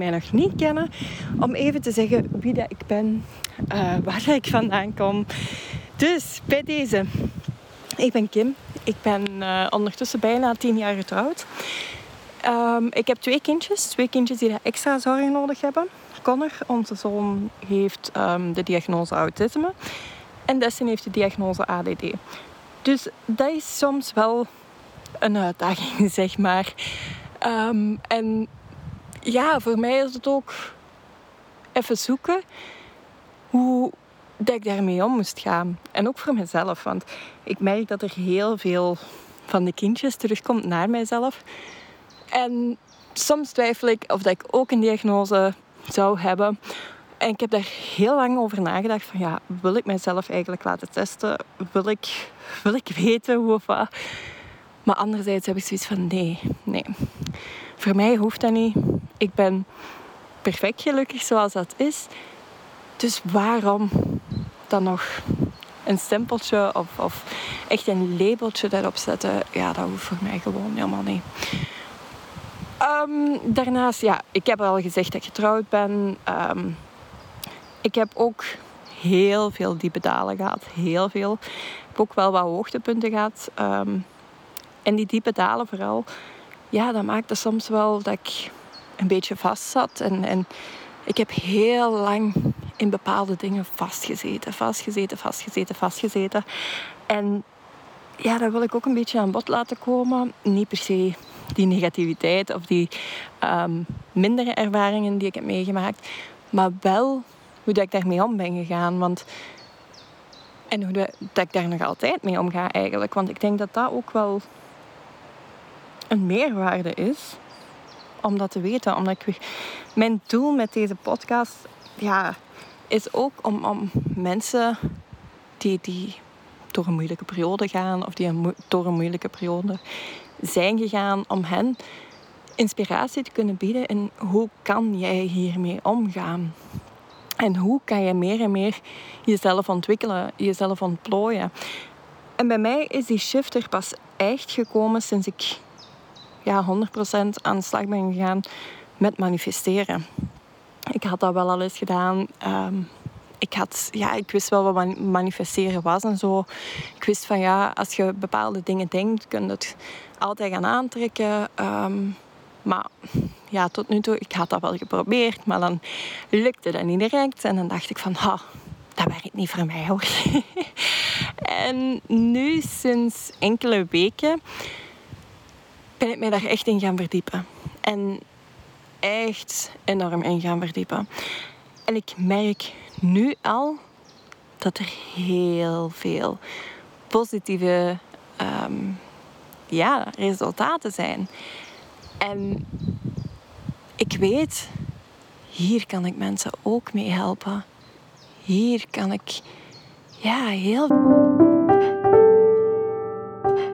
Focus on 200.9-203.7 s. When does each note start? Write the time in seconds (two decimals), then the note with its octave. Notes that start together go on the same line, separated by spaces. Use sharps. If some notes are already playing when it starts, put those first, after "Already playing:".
Already playing: C4 D4
201.04 C4
201.10 D4
201.40 E4
201.69 G4
202.04 G4
202.13 A4
203.44 G4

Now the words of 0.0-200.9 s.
mij nog niet kennen, om even te zeggen wie dat ik ben, uh, waar ik vandaan kom. Dus bij deze, ik ben Kim. Ik ben uh, ondertussen bijna tien jaar getrouwd. Um, ik heb twee kindjes, twee kindjes die extra zorg nodig hebben. Connor, onze zoon, heeft um, de diagnose autisme. En Destin heeft de diagnose ADD. Dus dat is soms wel een uitdaging, zeg maar. Um, en ja, voor mij is het ook even zoeken hoe dat ik daarmee om moest gaan. En ook voor mezelf, want ik merk dat er heel veel van de kindjes terugkomt naar mijzelf. En soms twijfel ik of dat ik ook een diagnose zou hebben. En ik heb daar heel lang over nagedacht van ja, wil ik mijzelf eigenlijk laten testen? Wil ik, wil ik weten hoe of wat? Maar anderzijds heb ik zoiets van nee, nee. Voor mij hoeft dat niet. Ik ben perfect gelukkig zoals dat is. Dus waarom dan nog een stempeltje of, of echt een labeltje daarop zetten? Ja, dat hoeft voor mij gewoon helemaal niet. Um, daarnaast, ja, ik heb al gezegd dat ik getrouwd ben. Um, ik heb ook heel veel diepe dalen gehad. Heel veel. Ik heb ook wel wat hoogtepunten gehad. Um, en die diepe dalen vooral, ja, dat maakte soms wel dat ik een beetje vast zat. En, en ik heb heel lang in bepaalde dingen vastgezeten, vastgezeten, vastgezeten, vastgezeten. En ja, dat wil ik ook een beetje aan bod laten komen. Niet per se die negativiteit of die um, mindere ervaringen die ik heb meegemaakt, maar wel hoe dat ik daarmee om ben gegaan. Want, en hoe dat ik daar nog altijd mee omga eigenlijk. Want ik denk dat dat ook wel een meerwaarde is om dat te weten. Omdat ik, mijn doel met deze podcast ja, is ook om, om mensen die, die door een moeilijke periode gaan of die een, door een moeilijke periode zijn gegaan, om hen inspiratie te kunnen bieden in hoe kan jij hiermee omgaan. En hoe kan je meer en meer jezelf ontwikkelen, jezelf ontplooien. En bij mij is die shift er pas echt gekomen sinds ik ja, 100% aan de slag ben gegaan met manifesteren. Ik had dat wel al eens gedaan. Ehm, ik, had, ja, ik wist wel wat manifesteren was en zo. Ik wist van ja, als je bepaalde dingen denkt, kun je het altijd gaan aantrekken. Ehm, maar ja, tot nu toe, ik had dat wel geprobeerd, maar dan lukte dat niet direct. En dan dacht ik van, ha, dat werkt niet voor mij hoor. en nu, sinds enkele weken, ben ik mij daar echt in gaan verdiepen. En echt enorm in gaan verdiepen. En ik merk nu al dat er heel veel positieve ehm, ja, resultaten zijn. En ik weet, hier kan ik mensen ook mee helpen. Hier kan ik ja, heel